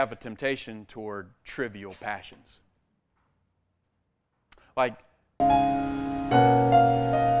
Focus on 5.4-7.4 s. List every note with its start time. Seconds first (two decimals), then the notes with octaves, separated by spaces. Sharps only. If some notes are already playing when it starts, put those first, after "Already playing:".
Already playing: C#3 G#3 D#4 F5
5.50 G#5
6.31 B2 A#3 C#4 F#5
6.72 F5
7.13 D#5